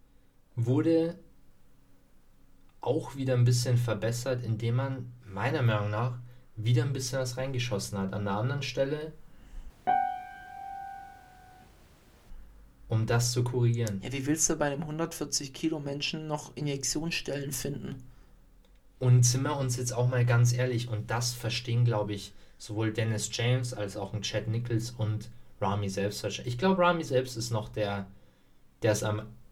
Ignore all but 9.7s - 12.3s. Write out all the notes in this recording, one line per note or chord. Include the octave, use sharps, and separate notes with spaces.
F#5 G5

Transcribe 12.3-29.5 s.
um das zu korrigieren. Ja, wie willst du bei einem 140 Kilo Menschen noch Injektionsstellen finden? Und sind wir uns jetzt auch mal ganz ehrlich, und das verstehen, glaube ich, sowohl Dennis James als auch ein Chad Nichols und Rami selbst. Ich glaube, Rami selbst ist noch der, der es am